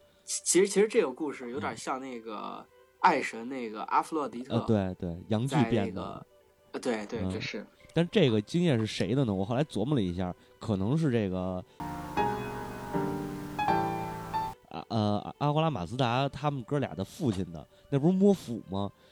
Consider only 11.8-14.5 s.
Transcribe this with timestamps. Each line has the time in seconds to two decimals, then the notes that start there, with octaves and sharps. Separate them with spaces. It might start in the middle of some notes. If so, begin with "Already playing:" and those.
Already playing: D#2 D3 F3 A#3 A#5
12.17 C2 B2 G#3 G#5 A#5
12.93 F#2 D3 G3 A#3
13.59 G#5
13.68 A2 E3 G3 G5 A5
14.34 A5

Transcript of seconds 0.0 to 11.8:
其其实其实这个故事有点像那个爱神那个阿弗洛狄特，呃，对对，阳具在那变的。呃对对嗯这是但这个精液是谁的呢？我后来琢磨了一下，可能是这个